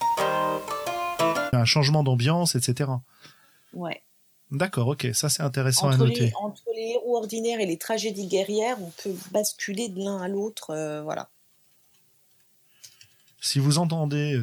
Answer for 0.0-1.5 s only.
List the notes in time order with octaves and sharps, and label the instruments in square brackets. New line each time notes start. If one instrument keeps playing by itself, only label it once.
[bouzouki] A#5
D#3 G3 G4 C5
A4 D5
F4
E3 A3
D4 F5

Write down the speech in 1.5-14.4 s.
un changement d'ambiance, etc. Ouais. D'accord, ok, ça c'est intéressant à noter. les, entre les héros ordinaires et les tragédies guerrières, on peut basculer de l'un à l'autre. euh, voilà. Si vous entendez